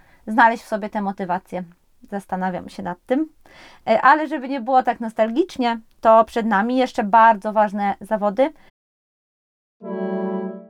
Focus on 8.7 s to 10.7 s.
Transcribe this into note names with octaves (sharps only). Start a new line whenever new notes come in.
F#3 G3 A3 E4